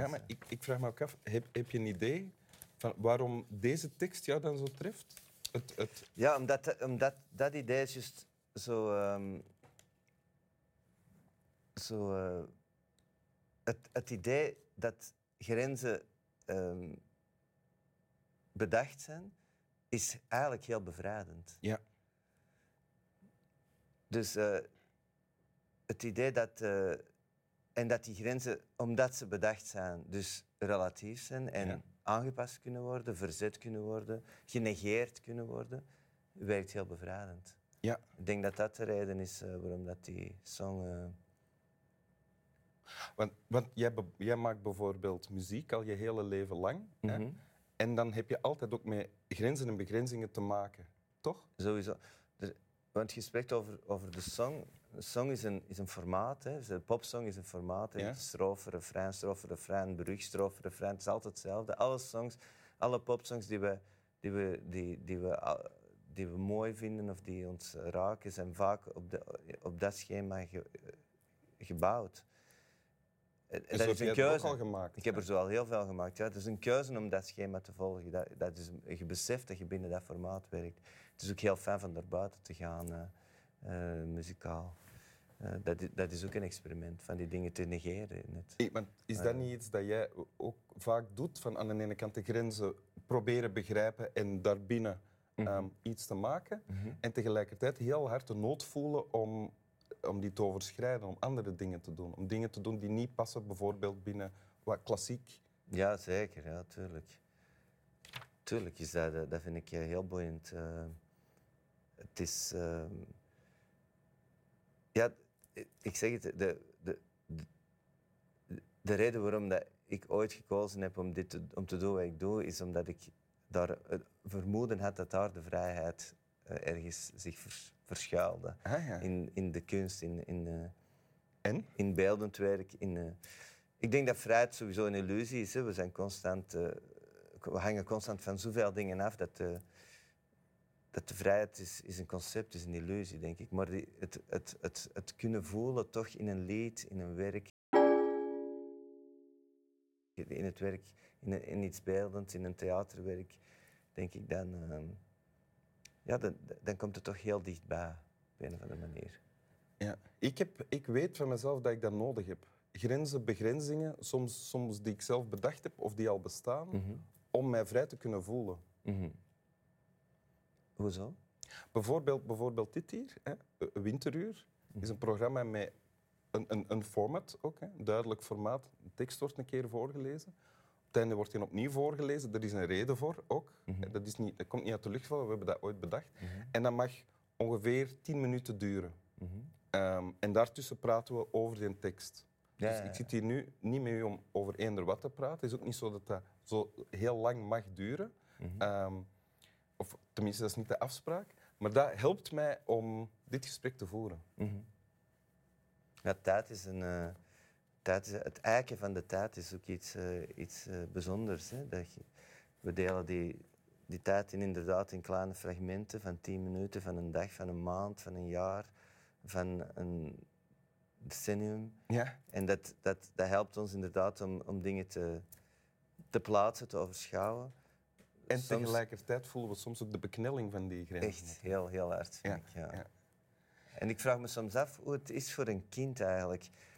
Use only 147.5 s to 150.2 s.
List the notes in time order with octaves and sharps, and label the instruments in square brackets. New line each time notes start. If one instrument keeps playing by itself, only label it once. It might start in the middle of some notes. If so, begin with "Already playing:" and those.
[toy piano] C#4 F4 G#4 D5 G#5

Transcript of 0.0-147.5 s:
Ja, maar ik, ik vraag me ook af, heb, heb je een idee van waarom deze tekst jou dan zo treft? Het, het, Ja, omdat, omdat dat idee is juist zo... ehm, zo eh, het, het idee dat grenzen ehm, bedacht zijn, is eigenlijk heel bevrijdend. ja. Dus eh, het idee dat... eh, en dat die grenzen, omdat ze bedacht zijn, dus relatief zijn en Ja. aangepast kunnen worden, verzet kunnen worden, genegeerd kunnen worden, werkt heel bevrijdend. ja. Ik denk dat dat de reden is eh, waarom dat die song... Want, want jij, maakt bijvoorbeeld muziek al je hele leven lang. hè? En dan heb je altijd ook met grenzen en begrenzingen te maken, toch? Sowieso. Want je spreekt over, over de song. Een song is een, is een formaat. Hè. Dus De popsong is een formaat. Ja. Strofe, refrein, strofe, refrein, brug, strofe, refrein. Het is altijd hetzelfde. Alle songs, alle popsongs die we, die we, die, die we, die we mooi vinden of die ons raken, zijn vaak op, de, op dat schema ge- gebouwd. En En dat is een het ook keuze. al gemaakt. Ik heb er zo al heel veel gemaakt. Ja. Het is een keuze om dat schema te volgen. Dat, dat is, je beseft dat je binnen dat formaat werkt. Het is ook heel fijn van daarbuiten te gaan, eh, eh, muzikaal. Eh, dat, i- dat is ook een experiment, van die dingen te negeren. Net. Hey, maar is dat niet iets dat jij ook vaak doet? Van aan de ene kant de grenzen proberen begrijpen en daarbinnen ehm, iets te maken. En tegelijkertijd heel hard de nood voelen om, om die te overschrijden, om andere dingen te doen. Om dingen te doen die niet passen, bijvoorbeeld binnen wat klassiek. Ja, zeker. Ja, tuurlijk. Tuurlijk is dat, eh, dat vind ik eh, heel boeiend. Eh, het is... ehm, ja, ik zeg het, de, de, de, de reden waarom dat ik ooit gekozen heb om, dit te, om te doen wat ik doe, is omdat ik daar het vermoeden had dat daar de vrijheid eh, ergens zich verschuilde. Ah, ja. In, in de kunst, in, in, eh, En? in beeldend werk. In, eh, ik denk dat vrijheid sowieso een illusie is. Hè. We, zijn constant, eh, we hangen constant van zoveel dingen af dat, dat de vrijheid is, is een concept, is een illusie, denk ik. Maar die, het, het, het, het kunnen voelen toch in een lied, in een werk,